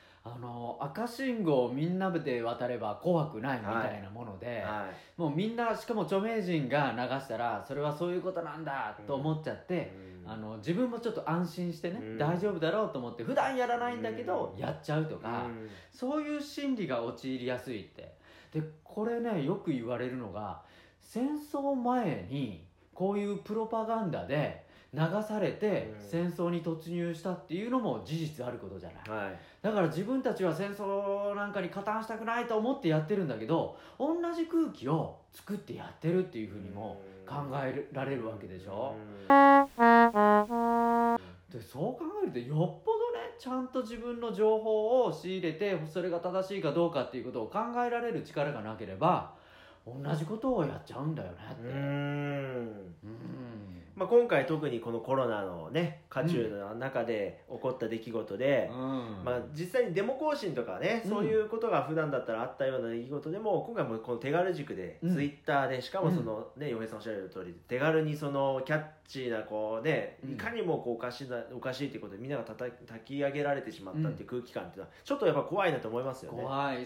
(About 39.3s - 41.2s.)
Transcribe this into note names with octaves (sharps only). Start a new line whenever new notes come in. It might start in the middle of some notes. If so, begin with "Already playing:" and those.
Already playing: C#4
A#3
G#3
A#3